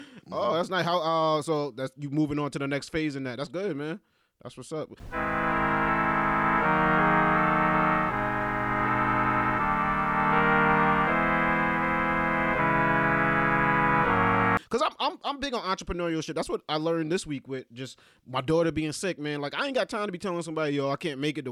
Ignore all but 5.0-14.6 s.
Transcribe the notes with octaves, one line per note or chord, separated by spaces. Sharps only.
D#3 G#3 C4 E4 B4
A#4
A4
D#3 F#3 A#3 D#4 A#4
G#4
A4
A4
B2 G#3 C4 D#4 G#4
A4
D#3 G3 A#3 D4
A#4
E3 G#3 B3 E4 C5
C5
C#3 E3 G#3 C#4 E4 B4
A2 F#3 A#3 C#4 A#4